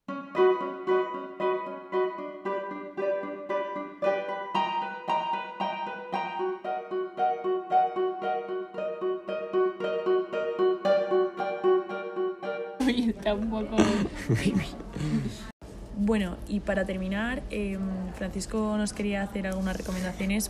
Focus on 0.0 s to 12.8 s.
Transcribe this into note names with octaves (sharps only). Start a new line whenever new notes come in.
C#4
F#4 B4 D#5
C#4
F#4 B4 D#5
C#4
F#4 B4 D#5
C#4
F#4 B4 D#5
D4
G4 B4 D5
D4
G4 B4 D5
D4
G4 B4 D5
D4
G4 B4 D5
B4
D#5 G5 A#5
B4
D#5 G5 A#5
B4
D#5 G5 A#5
B4
D#5 G5 A#5
F#4
A#4 D#5 F#5
F#4
A#4 D#5 F#5
F#4
A#4 D#5 F#5
F#4
A#4 D#5 F#5
F#4
A#4 D#5
F#4
A#4 D#5
F#4
A#4 D#5
F#4
A#4 D#5
F#4
A#4 D5 G5
F#4
A#4 D5 G5
F#4
A#4 D5 G5
F#4
A#4 D5 G5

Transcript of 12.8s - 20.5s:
hoy está un poco... Bueno, y para terminar, eh, Francisco nos quería hacer algunas recomendaciones